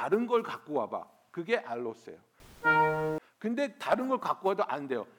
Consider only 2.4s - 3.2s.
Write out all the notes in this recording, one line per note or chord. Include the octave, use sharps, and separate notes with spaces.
D#3 A#4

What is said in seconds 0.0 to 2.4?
다른 걸 갖고 와봐. 그게 알로스예요.